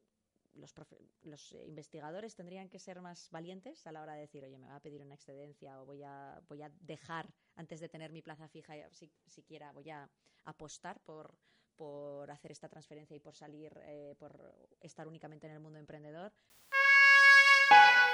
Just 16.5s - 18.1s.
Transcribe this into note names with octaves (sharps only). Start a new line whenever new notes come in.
C#5
B4 G#5